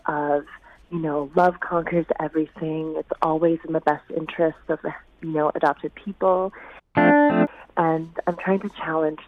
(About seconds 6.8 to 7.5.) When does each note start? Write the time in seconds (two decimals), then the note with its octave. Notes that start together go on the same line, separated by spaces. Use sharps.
6.97 F3 A3 C4 D4
7.30 F3 A3 C4